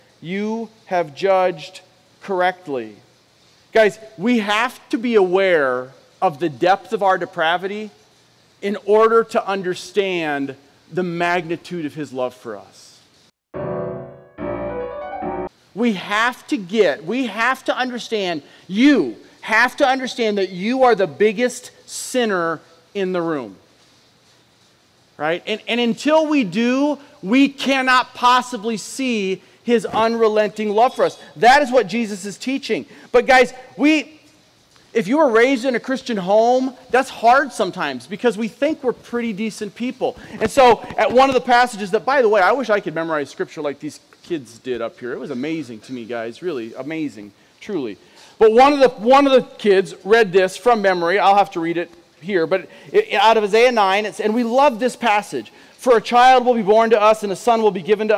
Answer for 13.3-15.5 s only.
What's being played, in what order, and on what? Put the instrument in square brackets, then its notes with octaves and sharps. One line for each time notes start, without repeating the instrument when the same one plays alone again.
[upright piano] F#1 E2 B2 G3 C#5
A#1 A#2 G3
B4
C#5
D5
F#5
G5
A#1 A#2 F#3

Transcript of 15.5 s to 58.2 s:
We have to get, we have to understand, you have to understand that you are the biggest sinner in the room. Right? And, and until we do, we cannot possibly see his unrelenting love for us. That is what Jesus is teaching. But guys, we if you were raised in a Christian home, that's hard sometimes because we think we're pretty decent people. And so, at one of the passages that, by the way, I wish I could memorize scripture like these kids did up here. It was amazing to me, guys. Really amazing, truly. But one of the, one of the kids read this from memory. I'll have to read it here. But it, out of Isaiah 9, it's, and we love this passage. For a child will be born to us, and a son will be given to